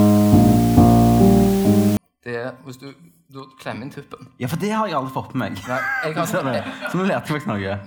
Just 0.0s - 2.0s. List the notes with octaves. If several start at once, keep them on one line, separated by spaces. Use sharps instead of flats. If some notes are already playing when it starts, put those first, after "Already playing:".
Already playing: G#2
A#1
A#1
G3
G#2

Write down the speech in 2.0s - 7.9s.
Det er hvis du, du klemmer inn tuppen. Ja, for det har jeg aldri fått med meg. Nei, jeg har Så, det. så nå lærte jeg faktisk noe.